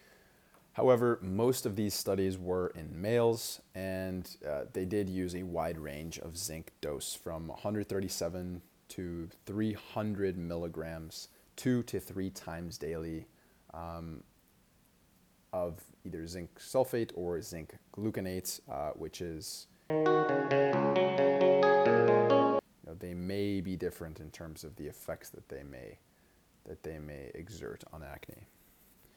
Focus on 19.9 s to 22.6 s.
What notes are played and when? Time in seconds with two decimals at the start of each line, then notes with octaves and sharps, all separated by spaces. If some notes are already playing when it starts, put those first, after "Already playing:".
Already playing: D#3
20.06 F#4
20.29 C#3
20.51 C#3
20.73 C#2
20.96 F#3
21.18 C#3
21.41 F#3
21.63 G#4
21.86 A#2
22.08 G#3
22.30 C#4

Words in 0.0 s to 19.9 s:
However, most of these studies were in males, and uh, they did use a wide range of zinc dose from 137 to 300 milligrams, two to three times daily, um, of either zinc sulfate or zinc gluconate, uh, which is,